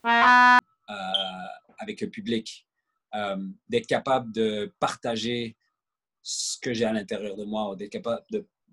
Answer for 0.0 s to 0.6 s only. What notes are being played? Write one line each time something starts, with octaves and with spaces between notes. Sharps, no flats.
A#3
B3